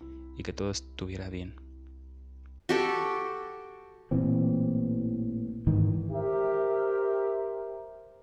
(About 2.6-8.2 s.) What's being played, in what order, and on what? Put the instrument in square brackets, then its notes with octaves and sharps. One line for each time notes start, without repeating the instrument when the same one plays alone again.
[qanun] F#4 G4 A4
[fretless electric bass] A1 A#2 E3 C4
G#2 D#3 E3
[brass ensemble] G4 A#4 C5 E5